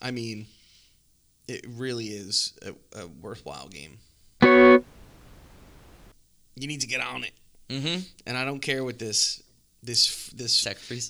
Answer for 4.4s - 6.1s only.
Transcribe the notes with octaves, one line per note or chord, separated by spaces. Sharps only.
B3 F#4 C#5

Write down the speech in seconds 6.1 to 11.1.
You need to get on it, Mm-hmm. and I don't care what this this this Tech freeze.